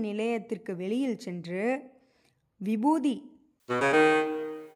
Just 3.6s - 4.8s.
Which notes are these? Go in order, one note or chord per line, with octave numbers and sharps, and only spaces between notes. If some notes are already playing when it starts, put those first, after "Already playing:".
B2
C#3
D#3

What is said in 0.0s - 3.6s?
நிலையத்திற்கு வெளியில் சென்று விபூதி